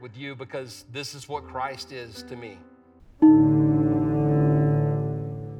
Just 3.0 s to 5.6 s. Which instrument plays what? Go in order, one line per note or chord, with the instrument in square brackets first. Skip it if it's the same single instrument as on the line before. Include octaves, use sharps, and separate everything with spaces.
[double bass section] A1 D3 [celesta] D#4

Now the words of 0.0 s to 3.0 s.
with you because this is what Christ is to me.